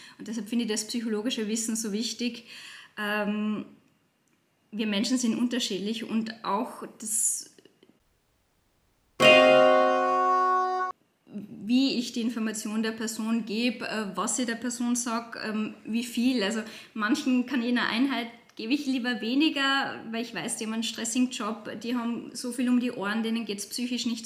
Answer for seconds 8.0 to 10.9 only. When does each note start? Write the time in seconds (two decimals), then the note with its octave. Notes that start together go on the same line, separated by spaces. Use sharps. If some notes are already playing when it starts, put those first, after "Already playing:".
9.20 C4 F#4 D#5 F5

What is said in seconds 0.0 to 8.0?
Und deshalb finde ich das psychologische Wissen so wichtig. Ähm, wir Menschen sind unterschiedlich und auch das,